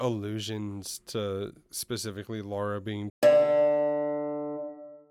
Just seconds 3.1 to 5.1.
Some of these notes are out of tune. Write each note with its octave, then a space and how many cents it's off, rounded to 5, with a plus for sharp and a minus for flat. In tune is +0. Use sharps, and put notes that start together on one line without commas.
D3 +10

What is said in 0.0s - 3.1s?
allusions to specifically Laura being